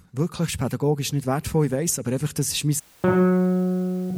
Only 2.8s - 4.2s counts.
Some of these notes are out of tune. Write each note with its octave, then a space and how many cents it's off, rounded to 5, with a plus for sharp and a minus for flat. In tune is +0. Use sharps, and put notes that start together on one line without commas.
F#3 -20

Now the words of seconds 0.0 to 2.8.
Wirklich, ist pädagogisch nicht wertvoll, ich weiss, aber einfach, das ist